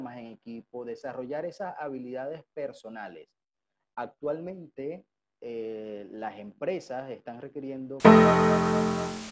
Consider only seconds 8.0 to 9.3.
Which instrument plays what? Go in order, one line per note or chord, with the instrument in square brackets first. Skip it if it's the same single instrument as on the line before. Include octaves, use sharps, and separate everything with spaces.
[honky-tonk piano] F1 A3 D#5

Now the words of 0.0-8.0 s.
más en equipo, desarrollar esas habilidades personales. Actualmente eh, las empresas están requiriendo